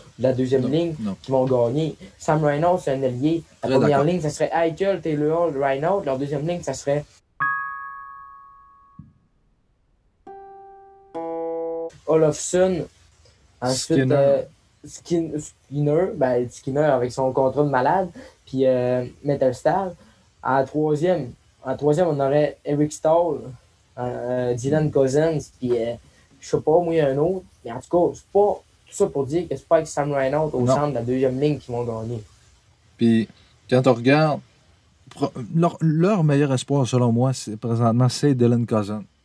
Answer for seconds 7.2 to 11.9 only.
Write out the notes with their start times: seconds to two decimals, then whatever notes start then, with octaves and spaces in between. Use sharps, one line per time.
7.40 C#6 D#6 G#6
10.27 G4
11.15 E3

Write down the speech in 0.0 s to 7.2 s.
la deuxième ligne qui vont gagner. Sam Reinhardt, c'est un allié. La première ligne, ça serait Eichel, Taylor Hall, Reinhardt. Leur deuxième ligne, ça serait